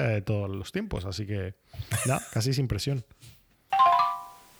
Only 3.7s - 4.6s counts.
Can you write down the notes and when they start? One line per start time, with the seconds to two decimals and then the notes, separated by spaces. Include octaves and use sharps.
3.73 G5
3.79 C6
3.86 F5
3.92 B5
3.99 D6